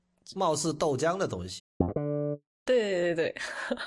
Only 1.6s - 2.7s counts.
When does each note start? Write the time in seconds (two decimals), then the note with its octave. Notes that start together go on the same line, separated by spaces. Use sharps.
1.80 F2
1.88 G2
1.96 D3